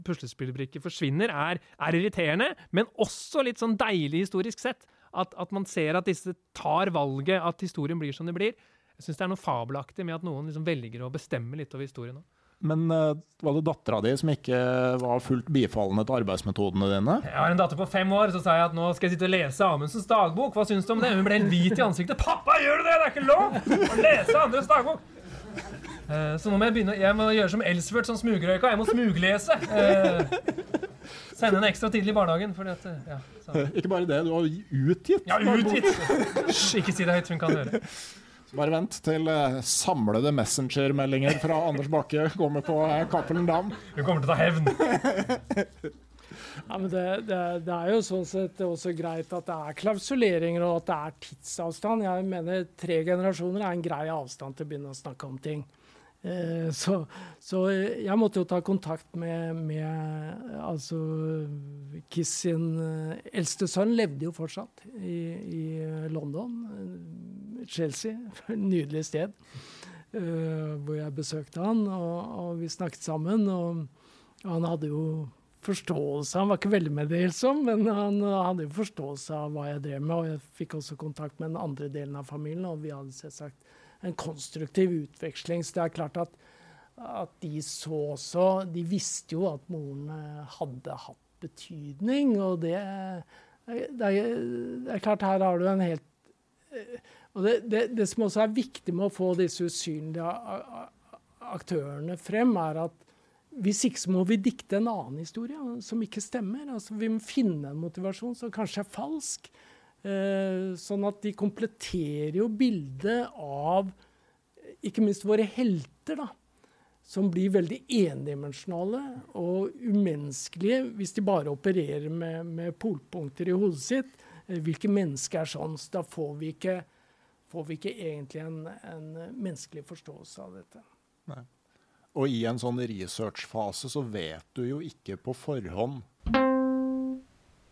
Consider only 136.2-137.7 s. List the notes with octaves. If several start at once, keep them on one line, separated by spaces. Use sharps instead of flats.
A#3
C4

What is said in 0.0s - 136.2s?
puslespillbrikker forsvinner, er, er, irriterende, men også litt sånn deilig historisk sett. At, at, man ser at disse tar valget, at historien blir som det blir. Jeg syns det er noe fabelaktig med at noen liksom velger å bestemme litt over historien. Også. Men uh, var det dattera di som ikke var fullt bifallende til arbeidsmetodene dine? Jeg har en datter på fem år, så sa jeg at nå skal jeg sitte og lese Amundsens dagbok. Hva syns du om det? Hun ble helt hvit i ansiktet. 'Pappa, gjør du det? Det er ikke lov å lese andres dagbok!' Uh, så nå må jeg begynne Jeg må gjøre som Elsvert som smugrøyka. Jeg må smuglese. Sende en ekstra tidlig i barnehagen. Fordi at, ja, ikke bare det, du har utgitt. Ja, utgitt! Hysj, ikke si det høyt. Hun kan høre. Bare vent til samlede messengermeldinger fra Anders Bakke kommer på Cappelen Dam. Hun kommer til å ta hevn. Ja, men det, det, det, er jo sånn sett også greit at det er klausuleringer og at det er tidsavstand. Jeg mener tre generasjoner er en grei avstand til å begynne å snakke om ting. Eh, så, så, jeg måtte jo ta kontakt med, med altså Kiss sin eh, eldste sønn levde jo fortsatt i, i London. Chelsea. Nydelig sted. Hvor jeg besøkte han, og, og, vi snakket sammen. Og han hadde jo forståelse Han var ikke veldig meddelsom, men han hadde jo forståelse av hva jeg drev med. Og jeg fikk også kontakt med den andre delen av familien, og vi hadde selvsagt en konstruktiv utveksling. Så det er klart at, at de så også De visste jo at moren eh, hadde hatt betydning, og det, det, er, det er klart, her har du en helt eh, og det, det, som også er viktig med å få disse usynlige aktørene frem, er at hvis ikke så må vi dikte en annen historie som ikke stemmer. Altså, vi må finne en motivasjon som kanskje er falsk. Eh, sånn at de kompletterer jo bildet av ikke minst våre helter, da. Som blir veldig endimensjonale og umenneskelige hvis de bare opererer med, med polpunkter i hodet sitt. Eh, hvilke mennesker er sånn? Så da får vi ikke, får vi ikke egentlig en, en, menneskelig forståelse av dette. Nei. Og i en sånn researchfase så vet du jo ikke på forhånd